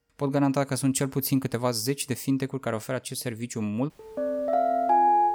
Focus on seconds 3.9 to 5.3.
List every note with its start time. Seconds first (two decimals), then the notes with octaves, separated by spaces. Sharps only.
3.99 A4
4.17 C4 D5
4.35 C4
4.48 E5
4.53 A4 F5
4.71 C4
4.89 F4 G#5
5.07 A4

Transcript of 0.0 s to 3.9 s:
Pot garanta că sunt cel puțin câteva zeci de fintech care oferă acest serviciu mult